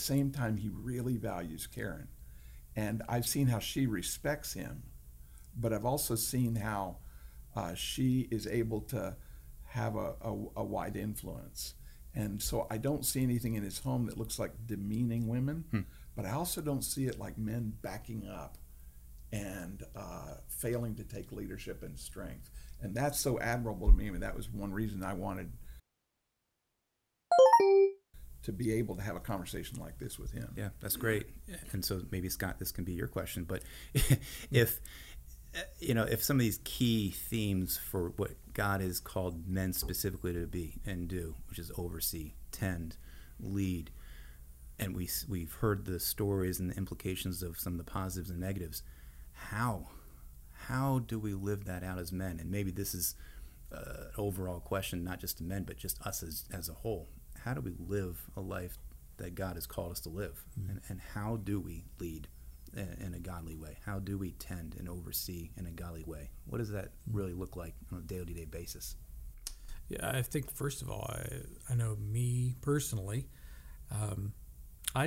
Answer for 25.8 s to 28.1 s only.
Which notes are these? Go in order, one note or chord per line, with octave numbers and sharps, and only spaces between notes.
F5
C5
A5
A#5
G4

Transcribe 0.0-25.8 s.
same time he really values Karen. And I've seen how she respects him, but I've also seen how uh, she is able to have a, a, a, wide influence. And so I don't see anything in his home that looks like demeaning women, hmm. but I also don't see it like men backing up and uh, failing to take leadership and strength. And that's so admirable to me. I mean, that was one reason I wanted